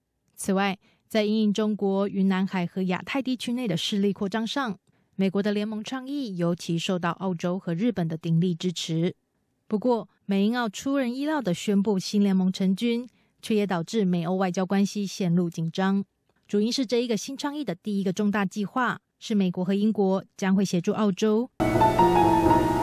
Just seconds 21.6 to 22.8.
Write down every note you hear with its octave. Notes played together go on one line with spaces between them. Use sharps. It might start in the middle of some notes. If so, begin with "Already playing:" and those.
Already playing: B1 A2 E5 F#5
B1
A5
F3 A#5
G#5
A2
A5
B1 A#5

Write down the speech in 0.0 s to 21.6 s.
此外，在因应中国于南海和亚太地区内的势力扩张上，美国的联盟倡议尤其受到澳洲和日本的鼎力支持。不过，美英澳出人意料地宣布新联盟成军，却也导致美欧外交关系陷入紧张。主因是这一个新倡议的第一个重大计划是美国和英国将会协助澳洲。